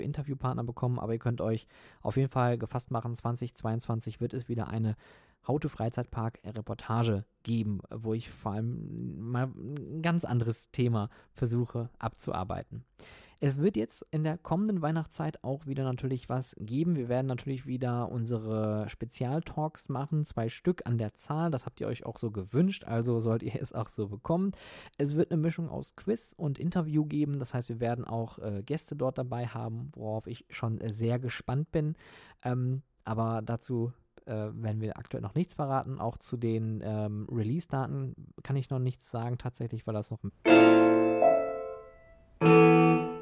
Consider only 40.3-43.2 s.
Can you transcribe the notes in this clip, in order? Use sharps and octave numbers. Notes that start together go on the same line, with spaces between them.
A#2 E4 A4 C5 F5
E5
E3 B3 A4